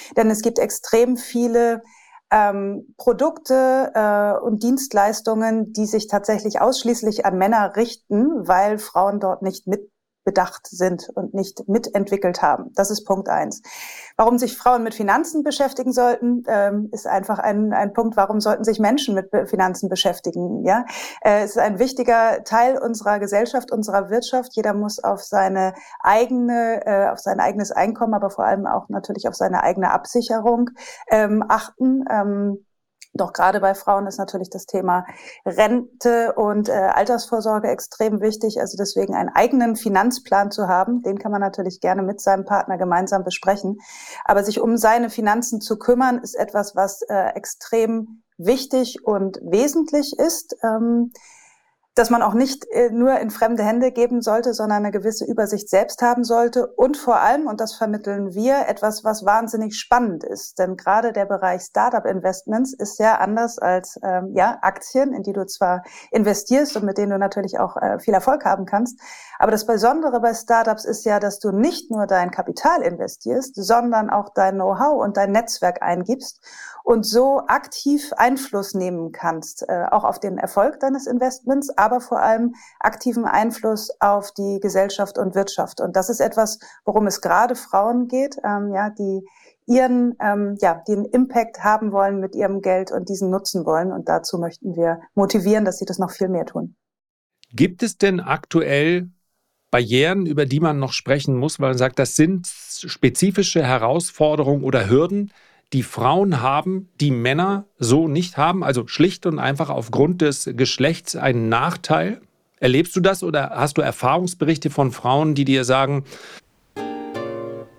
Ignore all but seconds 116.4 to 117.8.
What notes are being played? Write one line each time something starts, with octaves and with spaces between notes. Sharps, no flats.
A#3 D4 D#4 G4 G#4
A#2 C#3 F4 D5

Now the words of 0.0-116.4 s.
denn es gibt extrem viele ähm, Produkte äh, und Dienstleistungen, die sich tatsächlich ausschließlich an Männer richten, weil Frauen dort nicht mit bedacht sind und nicht mitentwickelt haben. Das ist Punkt eins. Warum sich Frauen mit Finanzen beschäftigen sollten, ähm, ist einfach ein, ein Punkt. Warum sollten sich Menschen mit Finanzen beschäftigen? Ja, äh, es ist ein wichtiger Teil unserer Gesellschaft, unserer Wirtschaft. Jeder muss auf seine eigene, äh, auf sein eigenes Einkommen, aber vor allem auch natürlich auf seine eigene Absicherung ähm, achten. Ähm, doch gerade bei Frauen ist natürlich das Thema Rente und äh, Altersvorsorge extrem wichtig. Also deswegen einen eigenen Finanzplan zu haben, den kann man natürlich gerne mit seinem Partner gemeinsam besprechen. Aber sich um seine Finanzen zu kümmern, ist etwas, was äh, extrem wichtig und wesentlich ist. Ähm, dass man auch nicht äh, nur in fremde Hände geben sollte, sondern eine gewisse Übersicht selbst haben sollte und vor allem, und das vermitteln wir, etwas, was wahnsinnig spannend ist. Denn gerade der Bereich Startup Investments ist sehr anders als ähm, ja, Aktien, in die du zwar investierst und mit denen du natürlich auch äh, viel Erfolg haben kannst. Aber das Besondere bei Startups ist ja, dass du nicht nur dein Kapital investierst, sondern auch dein Know-how und dein Netzwerk eingibst und so aktiv Einfluss nehmen kannst, äh, auch auf den Erfolg deines Investments, aber vor allem aktiven Einfluss auf die Gesellschaft und Wirtschaft. Und das ist etwas, worum es gerade Frauen geht, ähm, ja, die ihren, ähm, ja, den Impact haben wollen mit ihrem Geld und diesen nutzen wollen. Und dazu möchten wir motivieren, dass sie das noch viel mehr tun. Gibt es denn aktuell Barrieren, über die man noch sprechen muss, weil man sagt, das sind spezifische Herausforderungen oder Hürden, die Frauen haben, die Männer so nicht haben? Also schlicht und einfach aufgrund des Geschlechts einen Nachteil? Erlebst du das oder hast du Erfahrungsberichte von Frauen, die dir sagen,